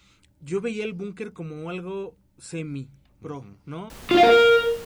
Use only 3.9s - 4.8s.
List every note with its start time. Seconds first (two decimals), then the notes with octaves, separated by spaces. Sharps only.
4.11 F4
4.17 F5
4.23 A#4